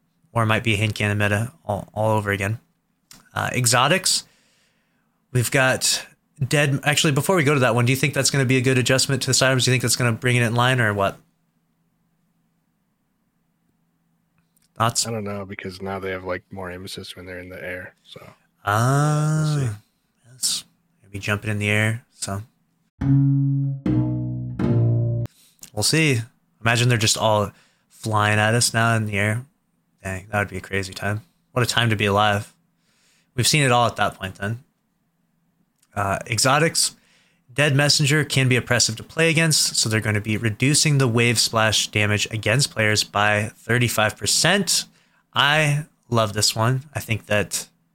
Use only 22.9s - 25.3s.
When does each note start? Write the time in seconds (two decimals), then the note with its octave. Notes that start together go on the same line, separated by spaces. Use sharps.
23.01 C#3
23.86 B1
24.59 A#1 D3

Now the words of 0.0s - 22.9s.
or might be a hand cannon meta all, all over again. Uh, exotics, we've got dead. Actually, before we go to that one, do you think that's going to be a good adjustment to the sidearms? Do you think that's going to bring it in line, or what? Thoughts? I don't know because now they have like more emphasis when they're in the air. So ah, we'll maybe jumping in the air. So